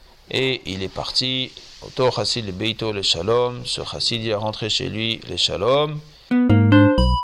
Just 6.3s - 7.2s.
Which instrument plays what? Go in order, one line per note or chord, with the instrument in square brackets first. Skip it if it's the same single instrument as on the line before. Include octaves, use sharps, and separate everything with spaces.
[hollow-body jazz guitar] B3
[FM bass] G#2 [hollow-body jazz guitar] A#3
[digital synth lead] D4 [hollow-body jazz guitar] C5
[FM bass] B1 [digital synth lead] B5